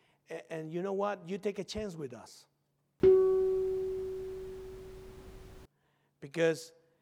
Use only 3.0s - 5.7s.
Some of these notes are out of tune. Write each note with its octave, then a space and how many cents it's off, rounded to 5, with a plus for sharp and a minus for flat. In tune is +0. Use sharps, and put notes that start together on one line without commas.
F#4 +35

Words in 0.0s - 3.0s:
And, and you know what? You take a chance with us